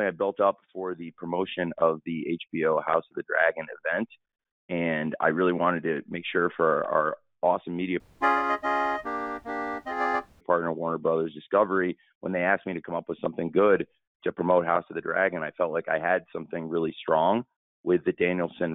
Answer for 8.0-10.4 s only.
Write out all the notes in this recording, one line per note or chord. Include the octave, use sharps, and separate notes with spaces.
C#4 F4 G#4 D5
D5
D#5
C#4 F4 G#4 D#5
A#3 D4 G4
A#3 D4 G4
C4 F4 G#4 D#5
D5
D5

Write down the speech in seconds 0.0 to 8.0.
I built up for the promotion of the HBO House of the Dragon event, and I really wanted to make sure for our awesome media